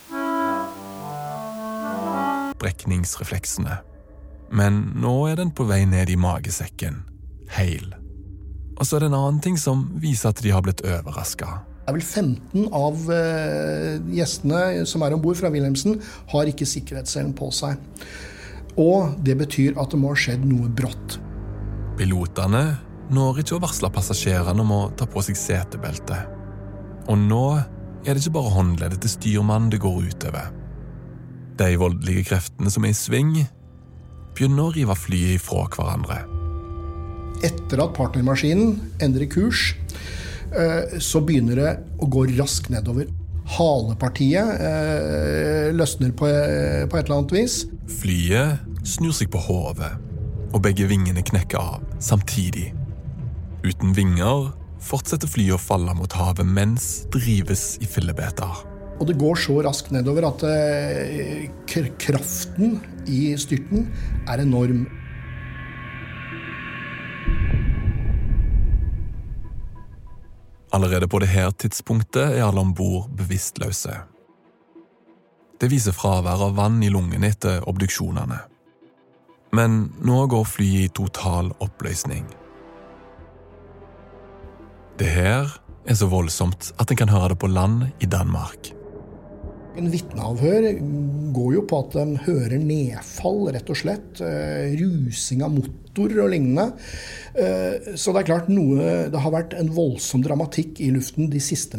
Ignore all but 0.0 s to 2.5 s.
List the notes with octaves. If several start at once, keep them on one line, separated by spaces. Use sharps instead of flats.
C#4 E4
G2
G2
D3
A3
A3
G2 D4
E4
C#4
D4